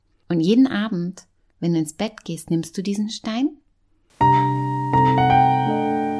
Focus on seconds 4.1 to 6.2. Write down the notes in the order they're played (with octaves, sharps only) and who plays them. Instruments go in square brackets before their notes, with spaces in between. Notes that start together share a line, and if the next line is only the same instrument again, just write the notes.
[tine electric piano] C3 G3 D4 G4 [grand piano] A#5
[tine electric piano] C3 G3 C4 D#4 A4 [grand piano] A#5
[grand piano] F#5
G5
[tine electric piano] A3 D4 A4 D#5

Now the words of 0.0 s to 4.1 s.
Und jeden Abend wenn du ins Bett gehst, nimmst du diesen Stein.